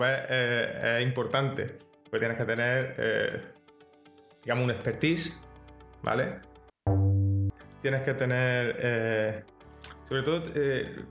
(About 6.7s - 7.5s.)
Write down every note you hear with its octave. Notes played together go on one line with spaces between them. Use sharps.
G2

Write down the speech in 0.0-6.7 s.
ves, es importante, porque tienes que tener digamos, un expertise, ¿vale?